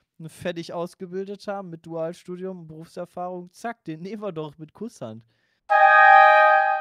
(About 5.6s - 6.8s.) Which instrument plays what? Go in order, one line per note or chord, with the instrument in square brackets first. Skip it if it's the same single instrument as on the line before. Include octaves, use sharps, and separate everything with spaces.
[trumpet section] D#5 G5 G#5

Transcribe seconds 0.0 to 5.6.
ein fertig ausgebildeter mit Dualstudium, Berufserfahrung, zack, den nehmen wir doch mit Kusshand.